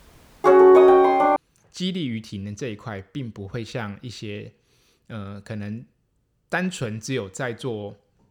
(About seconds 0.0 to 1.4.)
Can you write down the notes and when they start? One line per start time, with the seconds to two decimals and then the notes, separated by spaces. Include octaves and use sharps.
0.44 C#4 F#4 G#4
0.59 A4
0.75 C#5 D#5 D#6
0.88 G5
1.04 C6
1.20 D4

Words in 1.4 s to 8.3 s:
激励与体能这一块，并不会像一些呃，可能单纯只有在做